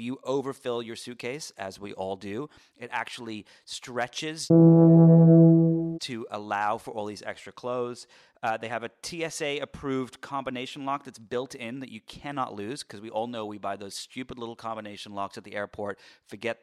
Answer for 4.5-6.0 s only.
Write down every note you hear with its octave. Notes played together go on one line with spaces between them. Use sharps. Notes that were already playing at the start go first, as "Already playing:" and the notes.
Already playing: E3